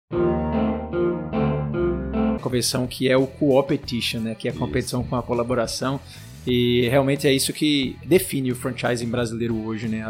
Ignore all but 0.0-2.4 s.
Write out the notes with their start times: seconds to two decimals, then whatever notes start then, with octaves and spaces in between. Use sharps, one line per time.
0.12 D#2 D#3 F3
0.53 A3 C4
0.93 D#2 D#3 F3
1.33 D2 D3 A3 C4
1.73 C2 C3 F3
2.14 A3 C4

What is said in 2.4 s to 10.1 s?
convenção que é o co-opetition, né, que é a competição com a colaboração. E realmente é isso que define o franchising brasileiro hoje, né, a